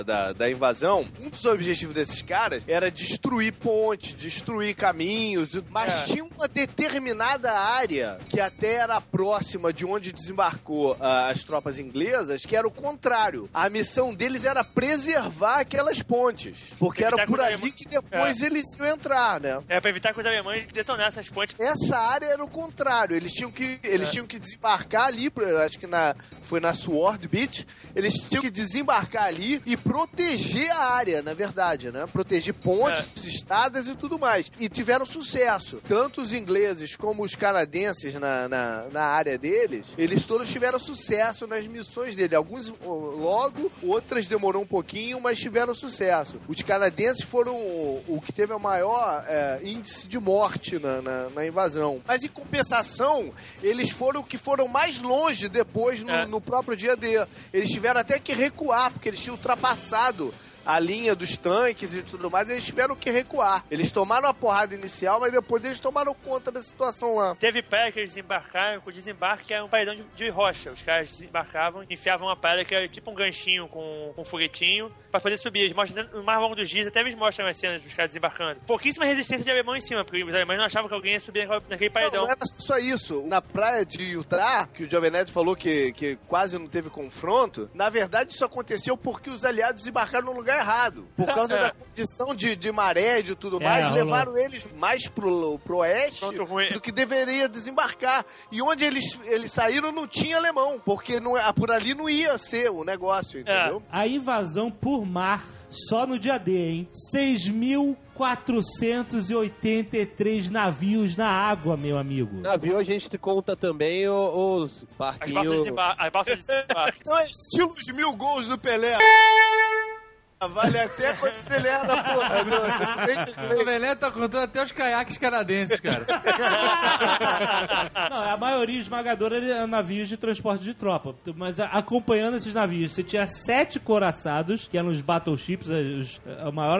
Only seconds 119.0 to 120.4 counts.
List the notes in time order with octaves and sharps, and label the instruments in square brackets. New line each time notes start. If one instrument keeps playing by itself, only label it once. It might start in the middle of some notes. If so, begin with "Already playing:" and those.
Already playing: [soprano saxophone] A4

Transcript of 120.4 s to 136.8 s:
Vale até quando o Pelé era porra. peito O. Velé tá contando até os caiaques canadenses, cara. Não, a maioria esmagadora eram navios de transporte de tropa. Mas acompanhando esses navios, você tinha sete coraçados, que eram os battleships, os- o maior